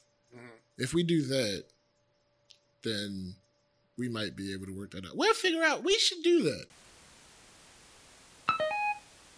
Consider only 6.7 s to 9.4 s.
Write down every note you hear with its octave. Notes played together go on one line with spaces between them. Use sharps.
E6
D#5
G#5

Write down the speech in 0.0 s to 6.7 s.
Mhm. If we do that, then we might be able to work that out. We'll figure out. We should do that.